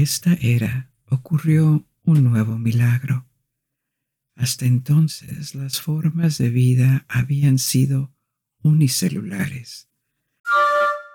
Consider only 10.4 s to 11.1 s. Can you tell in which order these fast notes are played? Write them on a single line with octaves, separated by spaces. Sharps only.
F6 D6 D5